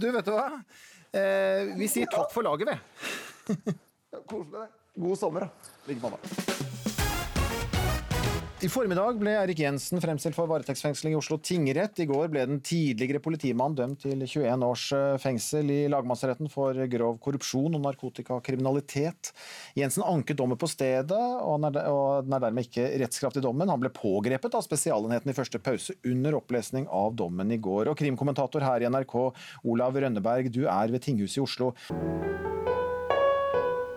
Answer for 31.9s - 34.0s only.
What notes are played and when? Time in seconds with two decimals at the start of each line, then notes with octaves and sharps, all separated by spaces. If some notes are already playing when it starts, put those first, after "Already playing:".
Already playing: E2 D3 F#3
32.01 E4
32.22 G4
32.45 A4
32.67 B4
33.10 C#5
33.54 B4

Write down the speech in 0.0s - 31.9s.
Du, vet du hva? Eh, vi sier takk for laget, vi. Koselig. God sommer, da. Like måte. I formiddag ble Erik Jensen fremstilt for varetektsfengsling i Oslo tingrett. I går ble den tidligere politimannen dømt til 21 års eh, fengsel i lagmannsretten for grov korrupsjon og narkotikakriminalitet. Jensen anket dommen på stedet, og den er dermed ikke rettskraftig dommen. Han ble pågrepet av Spesialenheten i første pause under opplesning av dommen i går. Og krimkommentator her i NRK, Olav Rønneberg, du er ved tinghuset i Oslo.